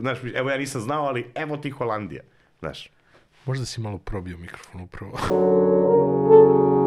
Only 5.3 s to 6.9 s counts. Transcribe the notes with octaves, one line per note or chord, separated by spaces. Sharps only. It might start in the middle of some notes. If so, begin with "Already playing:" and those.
Already playing: F#2 D3 F#3
E2 C#3 F#3 A#4
A4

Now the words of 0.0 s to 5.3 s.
Znaš, evo ja nisam znao, ali evo ti Holandija. Znaš, Možda si malo probio mikrofon upravo.